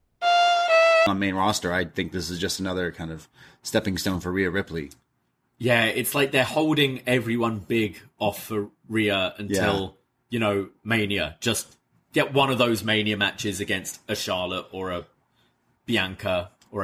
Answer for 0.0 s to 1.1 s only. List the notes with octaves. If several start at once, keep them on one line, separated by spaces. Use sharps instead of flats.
F5
E5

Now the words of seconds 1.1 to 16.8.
on main roster, I think this is just another kind of stepping stone for Rhea Ripley. Yeah, it's like they're holding everyone big off for Rhea until, Yeah. you know, Mania. Just get one of those Mania matches against a Charlotte or a Bianca or